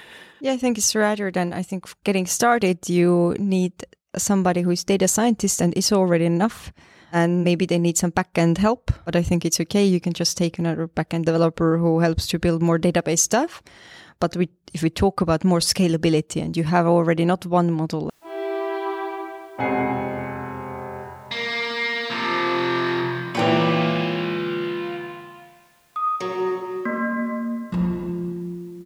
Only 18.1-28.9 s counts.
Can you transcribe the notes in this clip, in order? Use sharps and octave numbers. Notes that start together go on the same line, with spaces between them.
E4 G4
E1 F2 C3 F#5 G#5 C7
A#3
C3 F3
A#2 E3 F4 B4 C#5 G5 D6
D#6
F#3
A#3
F3 F4